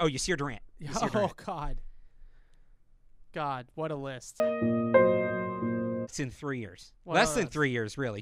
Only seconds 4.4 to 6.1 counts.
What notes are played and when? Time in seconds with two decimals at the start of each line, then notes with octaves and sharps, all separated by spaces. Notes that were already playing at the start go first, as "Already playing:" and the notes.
Already playing: A#3 D#5
4.61 A#2
4.94 F#3 C5
5.28 F#3
5.61 A#2